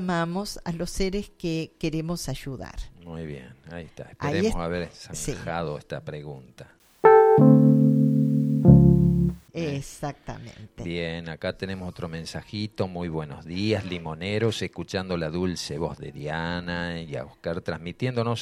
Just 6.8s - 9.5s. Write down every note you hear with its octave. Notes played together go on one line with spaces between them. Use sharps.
G4 A4 G5
D3 A3 C4
C#2 F3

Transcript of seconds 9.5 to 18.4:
¿eh? Exactamente. Bien, acá tenemos otro mensajito. Muy buenos días, limoneros, escuchando la dulce voz de Diana y a Oscar, transmitiéndonos